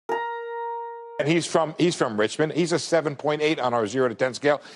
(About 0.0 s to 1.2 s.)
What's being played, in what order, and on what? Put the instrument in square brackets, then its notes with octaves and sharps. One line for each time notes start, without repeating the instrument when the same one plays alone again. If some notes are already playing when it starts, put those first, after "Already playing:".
[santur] A#4 A#5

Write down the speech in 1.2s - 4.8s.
And he's from he's from Richmond. He's a 7.8 on our 0 to 10 scale.